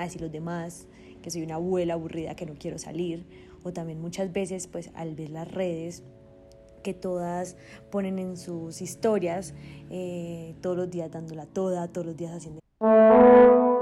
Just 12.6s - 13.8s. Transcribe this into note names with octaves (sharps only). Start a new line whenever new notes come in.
A3
B3